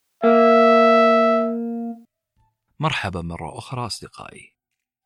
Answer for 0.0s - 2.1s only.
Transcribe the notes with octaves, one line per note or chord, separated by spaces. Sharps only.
A#3 E5